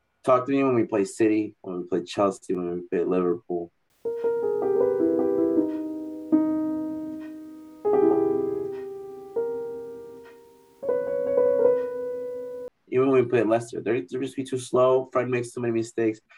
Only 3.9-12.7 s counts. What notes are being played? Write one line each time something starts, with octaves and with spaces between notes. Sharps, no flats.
A#4
A#4
G#4
G4
A#4
B4
E4
G4
E4
D#4
D#4
G#4
G4
E4
G4
A#4
C#5
B4
C#5
C#5
B4
C#5
A#4
B4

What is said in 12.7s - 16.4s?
even when we play Leicester. They're, they're just be too slow. Fred makes too many mistakes.